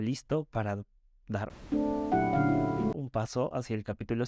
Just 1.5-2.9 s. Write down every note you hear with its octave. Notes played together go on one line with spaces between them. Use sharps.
A3 C4 D4
A#2 F#3 E4 G4 F#5
A#2 D3 C#4 F5
E4 F#4
G#3 A3 F#4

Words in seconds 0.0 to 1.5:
listo para dar